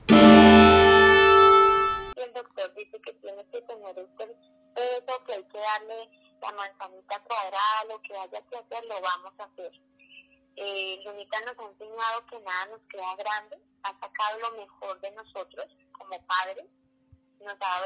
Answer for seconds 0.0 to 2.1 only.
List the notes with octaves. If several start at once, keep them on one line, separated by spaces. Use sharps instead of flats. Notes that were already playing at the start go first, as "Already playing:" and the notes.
A3 D#4 G4 A4 D5 F5